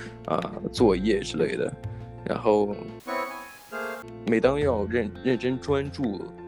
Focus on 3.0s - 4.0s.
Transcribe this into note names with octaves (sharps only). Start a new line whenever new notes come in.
B3 C4 E4 B4 C#5 C#6
G#5
A3 A#3 G#4 C5 F5 F6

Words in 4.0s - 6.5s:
每当要认认真专注